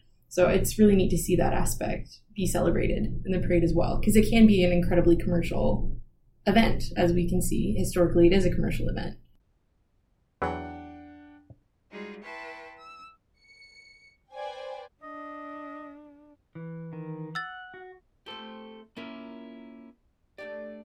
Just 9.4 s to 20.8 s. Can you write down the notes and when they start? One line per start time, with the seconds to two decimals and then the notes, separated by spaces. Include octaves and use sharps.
10.42 E2 E3 F#3 D4 F#5 G5
11.91 G3 G#3 D#4 F4 F#4 G#4
12.23 E4 B4 G5 A5 C6 C#6
12.78 E6
13.39 C#7
14.33 B4 C5 D5 G5 G#5
15.03 D4 D#5
16.55 E3
16.93 D#3
17.35 F#5 E6 A6
17.74 F#4
18.26 A3 C4 F4 G4 A4
18.97 A#3 C#4 E4 F4 A#4
20.38 A3 D4 G4 D5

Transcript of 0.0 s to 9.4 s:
So it's really neat to see that aspect be celebrated in the parade as well, because it can be an incredibly commercial event, as we can see historically. It is a commercial event.